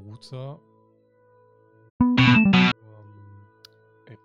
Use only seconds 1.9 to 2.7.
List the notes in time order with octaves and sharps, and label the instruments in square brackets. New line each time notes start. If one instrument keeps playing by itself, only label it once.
[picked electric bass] B3
[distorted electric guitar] B2 [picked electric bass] C4
[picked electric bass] B3
A3
G3
[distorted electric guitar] B2 [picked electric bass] F#3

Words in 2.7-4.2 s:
Et